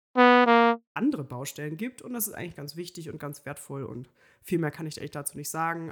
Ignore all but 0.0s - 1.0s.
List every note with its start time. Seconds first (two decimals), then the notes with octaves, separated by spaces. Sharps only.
0.17 B3
0.46 A#3